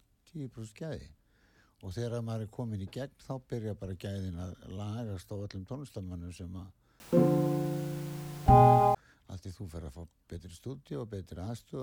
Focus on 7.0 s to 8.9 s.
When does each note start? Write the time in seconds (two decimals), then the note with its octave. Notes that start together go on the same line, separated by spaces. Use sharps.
7.12 D3 F3
8.48 B2 G#3 G5